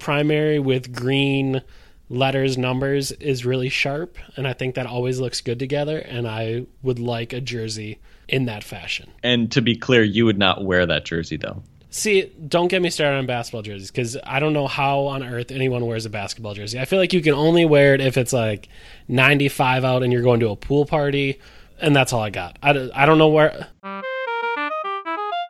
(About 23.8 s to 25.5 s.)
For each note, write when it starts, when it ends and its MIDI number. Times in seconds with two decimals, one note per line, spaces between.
23.84 24.00 55
24.02 24.24 72
24.27 24.41 70
24.42 24.56 70
24.56 24.69 62
24.70 24.81 75
24.84 24.98 67
25.06 25.17 64
25.17 25.29 68
25.32 25.43 77